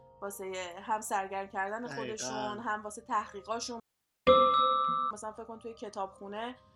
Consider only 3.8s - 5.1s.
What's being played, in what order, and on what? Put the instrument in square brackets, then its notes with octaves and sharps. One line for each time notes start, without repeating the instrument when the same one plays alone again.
[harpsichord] C5 [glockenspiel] D6 E6
[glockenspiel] E6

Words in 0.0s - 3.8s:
واسه هم سرگرم کردن خودشون هم واسه تحقیقاشون.